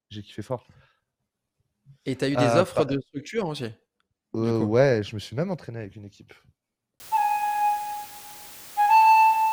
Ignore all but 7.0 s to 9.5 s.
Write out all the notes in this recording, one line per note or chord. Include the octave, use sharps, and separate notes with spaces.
A5
G#5
G#5
A5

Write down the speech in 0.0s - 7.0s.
J'ai kiffé fort. Et tu as eu des euh, offres de structure aussi ouais, je me suis même entraîné avec une équipe.